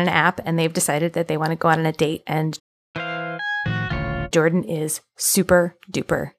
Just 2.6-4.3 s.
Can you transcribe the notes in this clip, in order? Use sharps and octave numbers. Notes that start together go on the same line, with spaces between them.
E3 C5 F5
G#5
A2 D#3 F3 F#4
D#1 A1 D3 F4 C#5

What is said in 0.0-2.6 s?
an app and they've decided that they want to go out on a date, and